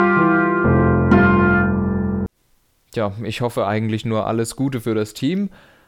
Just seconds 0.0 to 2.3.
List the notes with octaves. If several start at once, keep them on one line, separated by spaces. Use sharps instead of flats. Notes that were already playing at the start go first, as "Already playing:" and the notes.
Already playing: G3 F4 G4
E3
F1
G2 F4